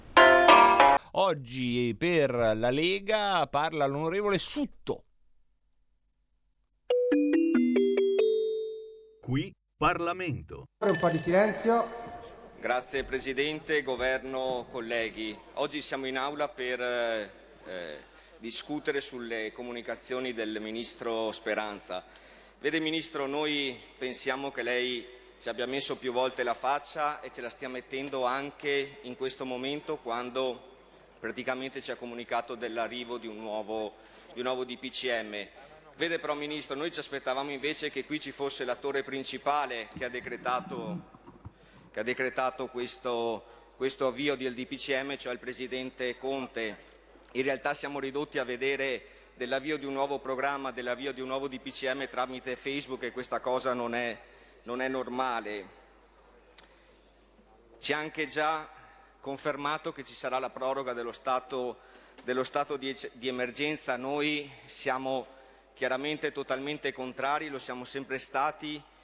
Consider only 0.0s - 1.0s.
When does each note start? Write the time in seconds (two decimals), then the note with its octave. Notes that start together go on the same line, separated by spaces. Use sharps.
0.17 C3 F4
0.48 G3 A#3
0.80 C#3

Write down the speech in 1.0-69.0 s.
Oggi per la Lega parla l'onorevole Sutto. Qui Parlamento. Un po' di silenzio. Grazie Presidente, Governo, colleghi. Oggi siamo in aula per eh, eh, discutere sulle comunicazioni del Ministro Speranza. Vede Ministro, noi pensiamo che lei ci abbia messo più volte la faccia e ce la stia mettendo anche in questo momento quando praticamente ci ha comunicato dell'arrivo di di un nuovo DPCM. Vede però Ministro, noi ci aspettavamo invece che qui ci fosse l'attore principale che ha decretato che ha decretato questo, questo avvio del DPCM, cioè il Presidente Conte. In realtà siamo ridotti a vedere dell'avvio di un nuovo programma, dell'avvio di un nuovo DPCM tramite Facebook e questa cosa non è, non è normale. Ci ha anche già confermato che ci sarà la proroga dello stato, dello stato di, di emergenza. Noi siamo chiaramente totalmente contrari, lo siamo sempre stati,